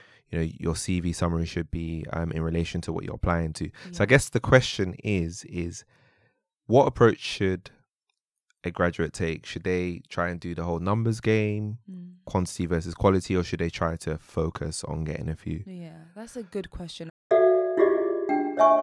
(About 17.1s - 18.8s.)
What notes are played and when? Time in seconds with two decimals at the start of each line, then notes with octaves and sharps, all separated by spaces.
17.31 F#4 A4 D5 E5 F5
17.77 E4 F4 G4 G#4 D5 D#5
18.29 D4 G5
18.57 C#5 D#5 E5 G#5 C#6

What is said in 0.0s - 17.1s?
you know, your CV summary should be um, in relation to what you're applying to. So I guess the question is, is what approach should a graduate take? Should they try and do the whole numbers game, mm. quantity versus quality, or should they try to focus on getting a few? Yeah, that's a good question.